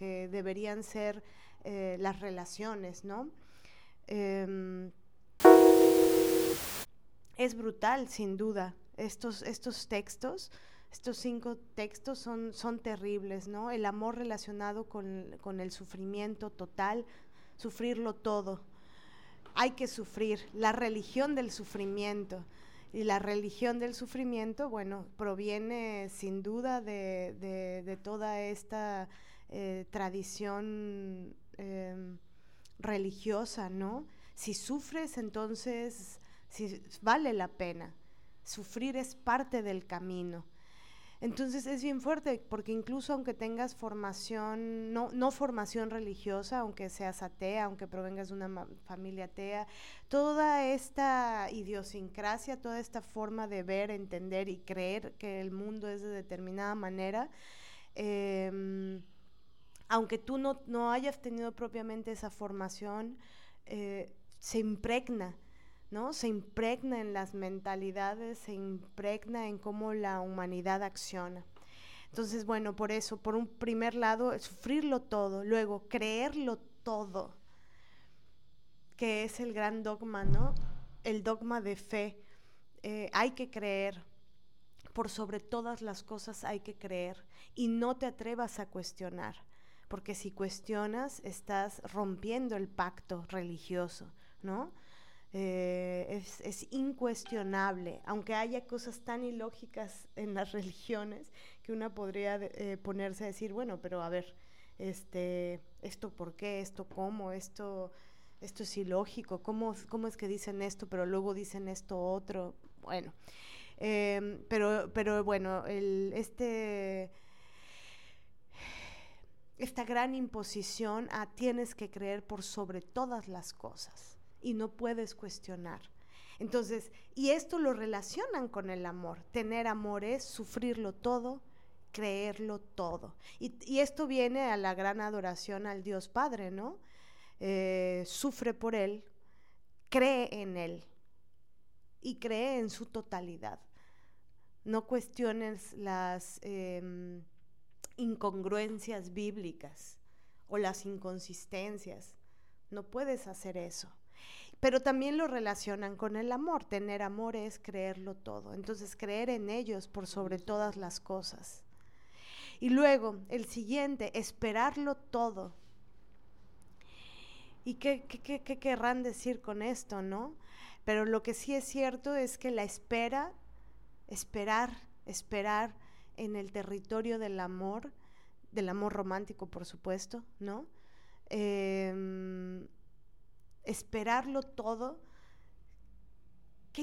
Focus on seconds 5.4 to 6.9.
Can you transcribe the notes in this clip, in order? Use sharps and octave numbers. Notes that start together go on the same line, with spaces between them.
E4 F#4 A#4 B4